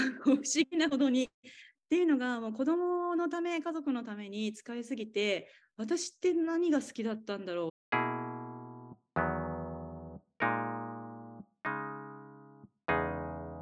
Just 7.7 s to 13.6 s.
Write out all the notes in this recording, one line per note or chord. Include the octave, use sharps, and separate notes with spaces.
B2 A#3 E4 G#4
E2 D#3 F#3 B3
A#2 G#3 D#4 A#4
C#3 G#3 D#4
E2 C#3 G#3 D#4 G#4